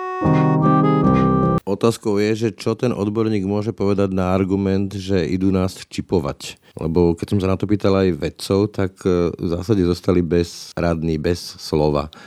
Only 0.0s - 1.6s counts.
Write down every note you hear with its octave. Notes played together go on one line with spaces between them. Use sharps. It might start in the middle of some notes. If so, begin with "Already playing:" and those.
Already playing: F#4
C3 D#3 G3 C4 D#4
C3 D#3 G3 C4 D#4 G4
G#4
C2 C3 E3 G3 C4 G4
E3 C4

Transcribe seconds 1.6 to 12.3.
Otázkou je, že čo ten odborník môže povedať na argument, že idú nás čipovať. Lebo keď som sa na to pýtal aj vedcov, tak e, v zásade zostali bez radný, bez slova